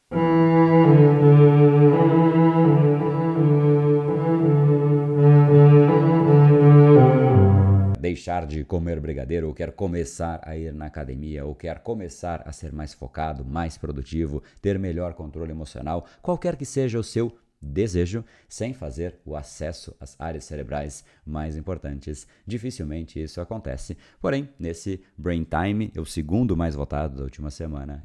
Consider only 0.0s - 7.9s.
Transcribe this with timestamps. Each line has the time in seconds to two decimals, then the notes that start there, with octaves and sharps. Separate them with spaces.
0.13 E3
0.84 D3
1.21 D3
1.93 E3
2.64 D3
3.00 E3
3.36 D3
4.08 E3
4.44 D3
5.16 D3
5.52 D3
5.88 E3
6.24 D3
6.59 D3
6.96 C3
7.32 G2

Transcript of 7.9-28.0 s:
deixar de comer brigadeiro, ou quer começar a ir na academia, ou quer começar a ser mais focado, mais produtivo, ter melhor controle emocional, qualquer que seja o seu desejo sem fazer o acesso às áreas cerebrais mais importantes. Dificilmente isso acontece. Porém, nesse Brain Time, o segundo mais votado da última semana,